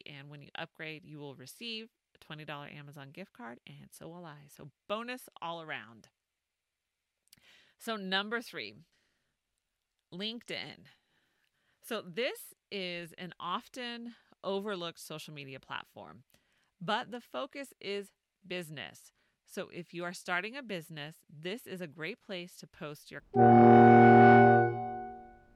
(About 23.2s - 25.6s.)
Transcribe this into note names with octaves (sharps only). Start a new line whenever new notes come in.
A#2 G4 F#5